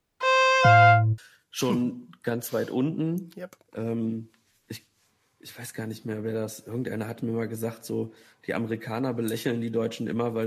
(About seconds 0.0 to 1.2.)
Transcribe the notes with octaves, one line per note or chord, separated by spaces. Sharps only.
C5
A2 F5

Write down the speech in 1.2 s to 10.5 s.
schon ganz weit unten. Yep. Ähm, ich, ich weiß gar nicht mehr, wer das, irgendeiner hat mir mal gesagt, so, die Amerikaner belächeln die Deutschen immer, weil